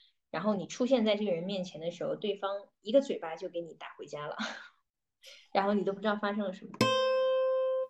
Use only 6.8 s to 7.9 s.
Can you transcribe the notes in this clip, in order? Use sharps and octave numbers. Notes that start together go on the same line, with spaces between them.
C5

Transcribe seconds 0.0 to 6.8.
然后你出现在这个人面前的时候，对方一个嘴巴就给你打回家了，然后你都不知道发生了什么。